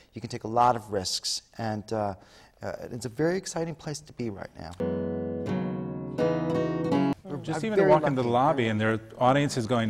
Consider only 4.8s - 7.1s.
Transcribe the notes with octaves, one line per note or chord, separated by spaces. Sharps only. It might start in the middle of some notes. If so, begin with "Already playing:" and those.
Already playing: F#2 E3 G#3 B3
D#2 C#3 F#3
E2 C#3 E3 B3 D#4
E4
D#4 F#4
F#4
C#3 F#3 C#4 E4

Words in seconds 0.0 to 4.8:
you can take a lot of risks, and uh, it's a very exciting place to be right now.